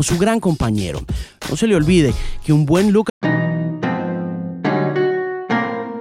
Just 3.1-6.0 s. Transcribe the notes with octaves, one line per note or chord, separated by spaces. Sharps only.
B1 E3 D#4
F2 G#2 F3 B3 C4
D3 F#3 G3 C#4 D#4
F#4
A2 A#3 C4 A#4